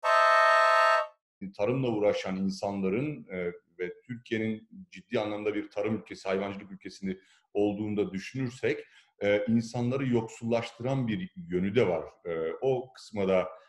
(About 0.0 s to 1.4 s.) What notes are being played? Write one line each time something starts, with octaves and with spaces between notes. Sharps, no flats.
C5 D#5 E5 A5 A#5 C#6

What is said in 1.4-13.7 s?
tarımla uğraşan insanların e, ve Türkiye'nin ciddi anlamda bir tarım ülkesi, hayvancılık ülkesini olduğunda düşünürsek e, insanları yoksullaştıran bir yönü de var. O kısma da